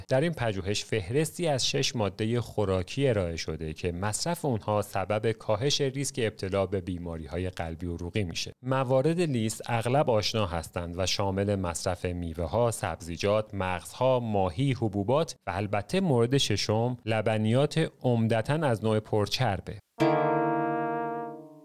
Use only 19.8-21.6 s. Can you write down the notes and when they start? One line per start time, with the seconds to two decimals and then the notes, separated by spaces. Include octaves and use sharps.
20.00 D3 D#3 A#3 E4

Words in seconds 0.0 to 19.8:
در این پژوهش فهرستی از 6 ماده خوراکی ارائه شده که مصرف اونها سبب کاهش ریسک ابتلا به بیماری های قلبی و عروقی میشه. موارد لیست اغلب آشنا هستند و شامل مصرف میوه ها، سبزیجات، مغزها، ماهی، حبوبات و البته مورد ششم لبنیات عمدتا از نوع پرچربه.